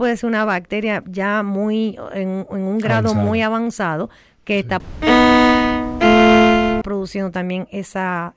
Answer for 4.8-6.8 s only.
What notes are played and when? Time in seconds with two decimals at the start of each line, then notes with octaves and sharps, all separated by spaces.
5.02 B3 D#4
6.00 A3 F4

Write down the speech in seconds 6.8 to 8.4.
produciendo también esa,